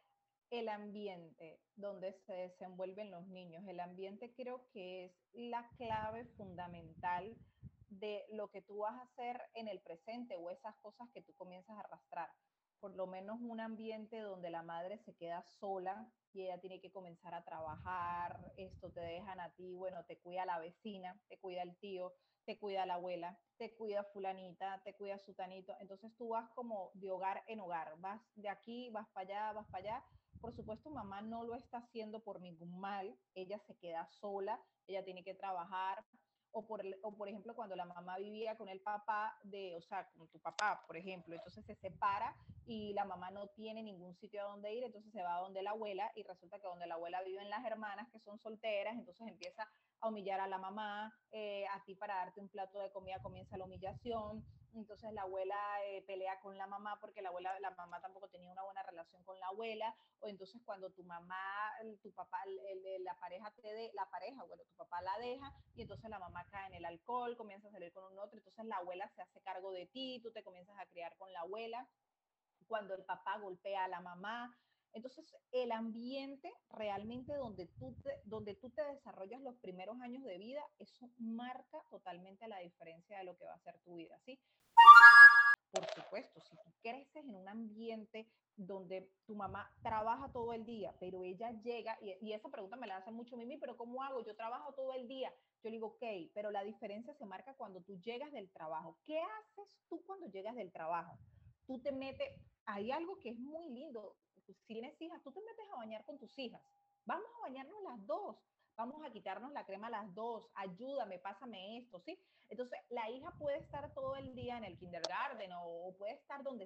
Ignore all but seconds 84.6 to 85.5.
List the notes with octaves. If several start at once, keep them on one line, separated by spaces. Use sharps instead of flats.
A#5
D6
F6
G#6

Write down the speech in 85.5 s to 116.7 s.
Por supuesto, si tú creces en un ambiente donde tu mamá trabaja todo el día, pero ella llega, y, esa pregunta me la hace mucho Mimi, pero ¿cómo hago? Yo trabajo todo el día. Yo le digo, ok, pero la diferencia se marca cuando tú llegas del trabajo. ¿Qué haces tú cuando llegas del trabajo? Tú te metes, hay algo que es muy lindo, si tienes hijas, tú te metes a bañar con tus hijas. Vamos a bañarnos las dos. Vamos a quitarnos la crema las dos. Ayúdame, pásame esto, ¿sí? Entonces, la hija puede estar todo el día en el kindergarten o, puede estar donde